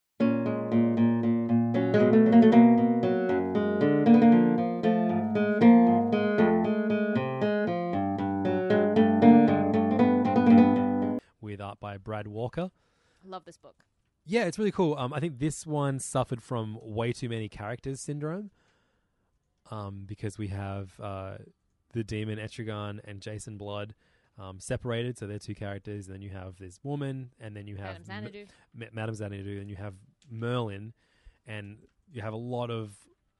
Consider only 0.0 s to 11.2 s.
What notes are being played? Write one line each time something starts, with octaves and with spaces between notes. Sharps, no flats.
A#2 C#4
G#3
A#2
A#2
A#2
A#2
F#3 C#4
G#3
B2
A3
F#3
A#3
A3
B2 A#3
B2
F#3
F#2
G#3
D3
D3 A#3
B3
A#3
F3
F3
F3 A3
G#2
G#3
F3 A#3
G#2
G#3
F2 A3
G#3
G#3
C3
G#3
F3
G2
G2
F#3
G2 G#3
G2 A3
D3 A#3
G2 G#3
G2 A3
C4
G2 B3
G2 C4
B3
G2 A#3
B3
G2
G#3